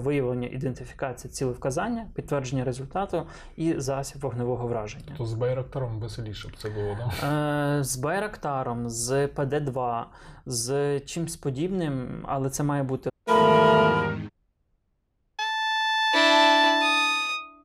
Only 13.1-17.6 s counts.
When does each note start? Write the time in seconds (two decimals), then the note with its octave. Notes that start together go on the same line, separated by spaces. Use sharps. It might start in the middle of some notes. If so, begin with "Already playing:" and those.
13.29 E2 G#2 D#3 F3 G3 A3 A#4 B5
15.39 A5
16.13 D4 E4
16.82 D#6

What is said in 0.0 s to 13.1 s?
виявлення, ідентифікація цілевказання, підтвердження результату і засіб вогневого враження. То з Байрактаром веселіше б це було, да? Е, З Байрактаром, з ПД-2, з чимсь подібним, але це має бути